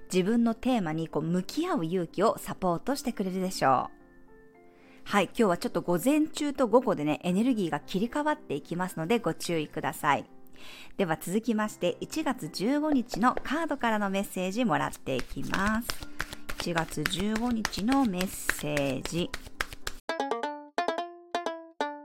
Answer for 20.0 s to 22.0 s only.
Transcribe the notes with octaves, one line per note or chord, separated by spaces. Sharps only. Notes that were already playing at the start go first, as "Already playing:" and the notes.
E4
C#4
A#3
D4
F4
E4
F4
F4
E4
D4